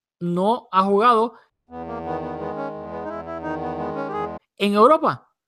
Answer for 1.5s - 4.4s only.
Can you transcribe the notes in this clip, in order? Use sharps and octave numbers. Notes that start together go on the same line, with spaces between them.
E2 B3
A#3
D#3 B3
B3
G#3 B3
C#4
E2
B3
D#4
E2 E4
E4
D#3 D#4
B3
G#3 B3
C#4
G4
E2 G#4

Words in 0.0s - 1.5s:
no ha jugado